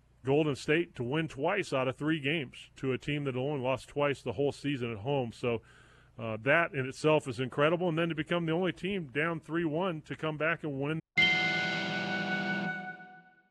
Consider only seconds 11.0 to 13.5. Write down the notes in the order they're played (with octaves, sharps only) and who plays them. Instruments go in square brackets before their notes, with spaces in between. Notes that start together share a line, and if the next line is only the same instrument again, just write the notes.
[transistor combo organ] E3 [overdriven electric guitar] F3 G3 [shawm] F#5 [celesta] C7 G7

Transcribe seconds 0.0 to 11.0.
Golden State to win twice out of three games to a team that only lost twice the whole season at home. So uh, that in itself is incredible. And then to become the only team down 3 1 to come back and win